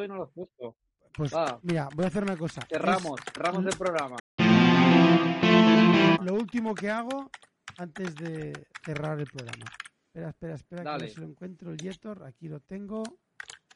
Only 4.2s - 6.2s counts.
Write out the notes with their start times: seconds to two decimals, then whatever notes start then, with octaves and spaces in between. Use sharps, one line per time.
4.39 A2 F3
4.56 B2
4.74 C3
4.90 E3
5.43 F3 A3
5.67 E3
5.77 F3
5.93 E3 G3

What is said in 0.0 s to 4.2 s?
y no lo has puesto. Pues Ah. mira, voy a hacer una cosa. Cerramos, cerramos el programa.